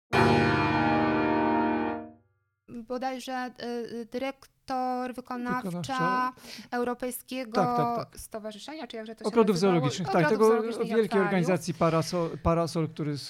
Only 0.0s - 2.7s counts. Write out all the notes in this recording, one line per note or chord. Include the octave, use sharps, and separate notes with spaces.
D2 G2 A#2 A#3 D#4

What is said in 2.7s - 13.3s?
bodajże e, dyrektor wykonawcza, Wykonawcza. Europejskiego Tak, tak, tak. Stowarzyszenia, czy jakże to się Ogrodów nazywało? zoologicznych, tak, tego wielkiej organizacji Parasol, Parasol który,